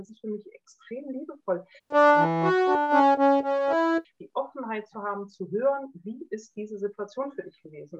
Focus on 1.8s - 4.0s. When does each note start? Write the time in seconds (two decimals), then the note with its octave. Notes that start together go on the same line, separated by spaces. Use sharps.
1.93 D4
2.18 E3
2.43 F#4
2.68 D4
2.93 C#4
3.18 C#4
3.44 C#4
3.69 E4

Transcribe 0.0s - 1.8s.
das ist für mich extrem liebevoll,